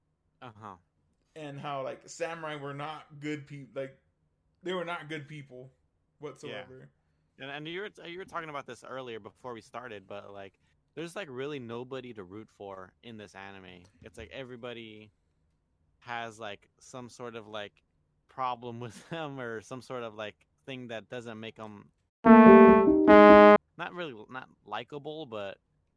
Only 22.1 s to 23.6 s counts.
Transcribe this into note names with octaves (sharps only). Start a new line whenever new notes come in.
A3 A#3
G3
G3
D#4
G#3 D#4
D#4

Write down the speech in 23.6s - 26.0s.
not really not likable, but